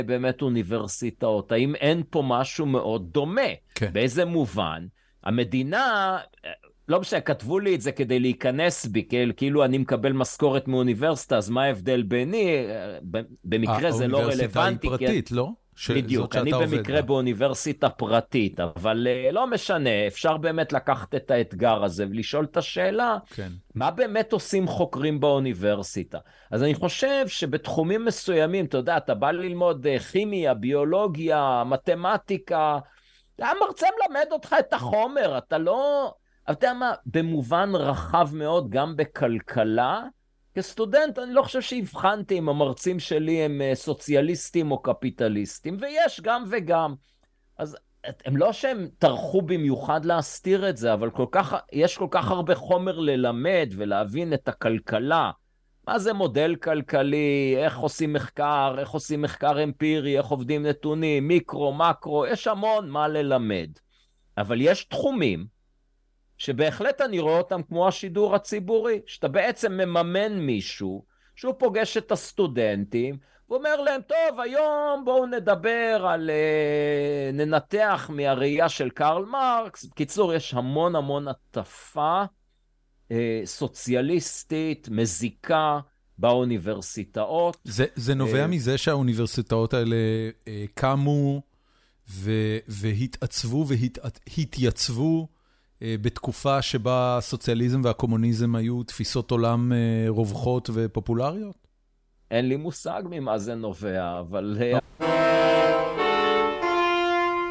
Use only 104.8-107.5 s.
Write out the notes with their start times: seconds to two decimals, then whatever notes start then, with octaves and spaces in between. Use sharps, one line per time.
105.01 D#3 E3 C4
105.98 G#3 D4 F#4 A4
106.62 F4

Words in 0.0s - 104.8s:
באמת אוניברסיטאות? האם אין פה משהו מאוד דומה? כן. באיזה מובן? המדינה, אה, לא משנה, כתבו לי את זה כדי להיכנס בי, כאילו אני מקבל משכורת מאוניברסיטה, אז מה ההבדל ביני? במקרה זה לא רלוונטי. האוניברסיטה היא פרטית, כן? לא? בדיוק, אני במקרה בה. באוניברסיטה פרטית, אבל uh, לא משנה, אפשר באמת לקחת את האתגר הזה ולשאול את השאלה, כן. מה באמת עושים חוקרים באוניברסיטה? אז אני חושב שבתחומים מסוימים, אתה יודע, אתה בא ללמוד uh, כימיה, ביולוגיה, מתמטיקה, המרצה מלמד אותך את החומר, אתה לא... אתה יודע מה, במובן רחב מאוד, גם בכלכלה, כסטודנט אני לא חושב שהבחנתי אם המרצים שלי הם אה, סוציאליסטים או קפיטליסטים, ויש גם וגם. אז הם לא שהם טרחו במיוחד להסתיר את זה, אבל כל כך, יש כל כך הרבה חומר ללמד ולהבין את הכלכלה. מה זה מודל כלכלי, איך עושים מחקר, איך עושים מחקר אמפירי, איך עובדים נתונים, מיקרו, מקרו, יש המון מה ללמד. אבל יש תחומים שבהחלט אני רואה אותם כמו השידור הציבורי, שאתה בעצם מממן מישהו, שהוא פוגש את הסטודנטים, ואומר להם, טוב, היום בואו נדבר על, אה, ננתח מהראייה של קרל מרקס. בקיצור, יש המון המון הטפה אה, סוציאליסטית, מזיקה, באוניברסיטאות. זה, זה נובע אה, מזה שהאוניברסיטאות האלה אה, קמו ו, והתעצבו והתייצבו אה, בתקופה שבה הסוציאליזם והקומוניזם היו תפיסות עולם אה, רווחות ופופולריות? אין לי מושג ממה זה נובע, אבל, okay. אה,